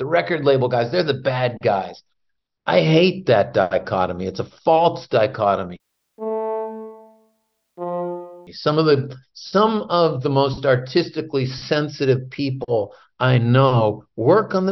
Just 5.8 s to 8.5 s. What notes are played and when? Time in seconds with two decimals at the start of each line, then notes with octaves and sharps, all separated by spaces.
6.19 A3
7.78 F3